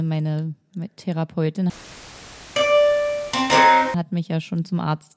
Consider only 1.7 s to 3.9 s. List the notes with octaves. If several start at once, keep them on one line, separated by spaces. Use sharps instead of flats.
D5
C4
F#3 G#3 C4 D#4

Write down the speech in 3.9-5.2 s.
hat mich ja schon zum Arzt